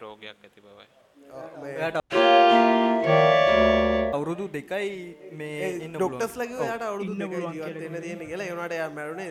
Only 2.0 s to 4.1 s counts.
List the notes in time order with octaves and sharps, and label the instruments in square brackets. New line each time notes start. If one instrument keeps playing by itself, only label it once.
[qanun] A3 A#3 [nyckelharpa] F4 G4 [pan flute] C#5
[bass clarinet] A#3 [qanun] E4 [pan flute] E5
[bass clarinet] D#3 [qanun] F3 [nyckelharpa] C#5 D5
[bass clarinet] D2 [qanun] G3 A#3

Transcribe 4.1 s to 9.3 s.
අවුරුදු දෙකයි මේ ඩොක්ටර්ස් ලගේ ඔයාට අවුරුදු දෙකයි ජීවත් කියලා වෙන්න තියෙන කියලා. ඒ වුණාට එයා මැරුණේ